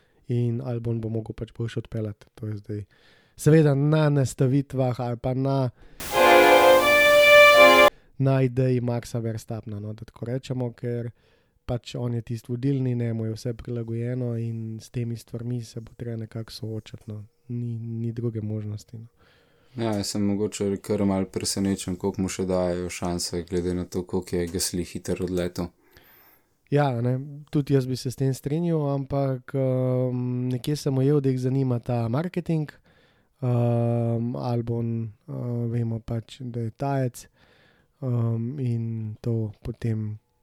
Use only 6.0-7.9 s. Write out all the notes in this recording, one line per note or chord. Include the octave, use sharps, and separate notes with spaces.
B3 D4 F4 G#4 C5
C5
D5
C4 F4 G#4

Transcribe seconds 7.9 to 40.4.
na ideji Maxa Verstapna, no, da tako rečemo, ker pač on je tisti vodilni, ne mu je vse prilagojeno in s temi stvarmi se bo treba nekako soočati. No. Ni, ni druge možnosti. No. Ja, sem mogoče kar mal presenečen, koliko mu še dajo šanse, glede na to, koliko je gasli hiter odletel. Ja, ne, tudi jaz bi se s tem strinjal, ampak um, nekje sem ujel, da jih zanima ta marketing. Um, Albon, uh, vemo pač, da je tajec um, in to potem